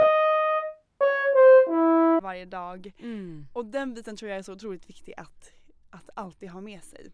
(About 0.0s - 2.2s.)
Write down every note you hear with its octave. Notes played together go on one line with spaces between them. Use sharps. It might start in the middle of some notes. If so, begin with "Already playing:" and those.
Already playing: D#5
C#5
C5
E4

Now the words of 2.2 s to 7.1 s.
varje dag. Mm. Och den biten tror jag är så otroligt viktig att, att alltid ha med sig.